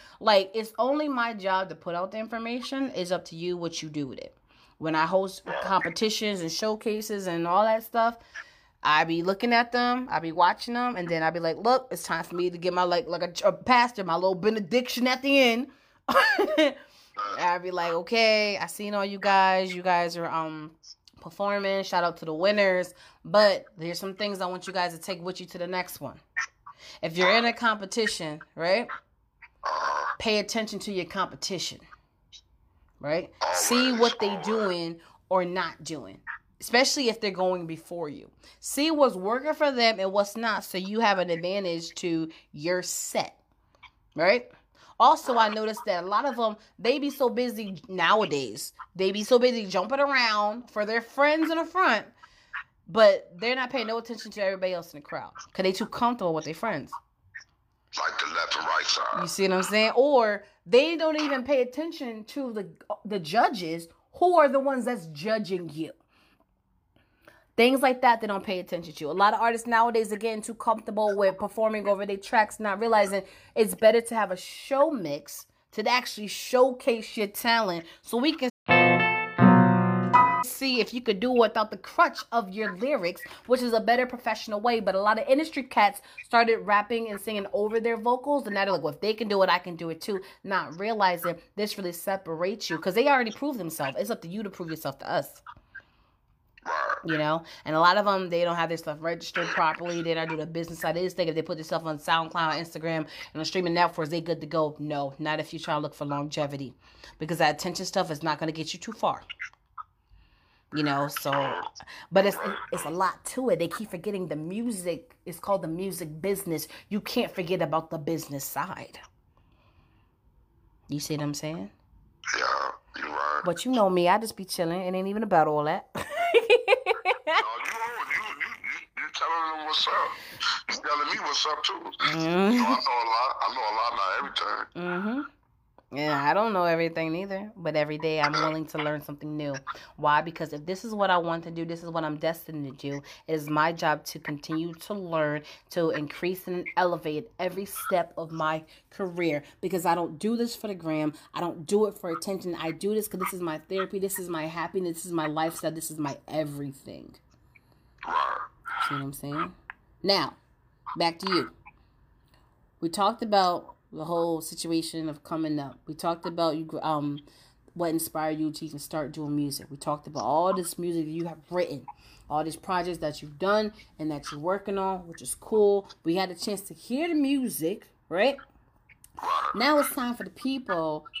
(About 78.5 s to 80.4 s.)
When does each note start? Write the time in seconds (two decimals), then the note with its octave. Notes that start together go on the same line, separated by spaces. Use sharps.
78.69 B2 F3 A4
79.00 A4
79.38 B2 F3 F#3
80.14 B5 D#6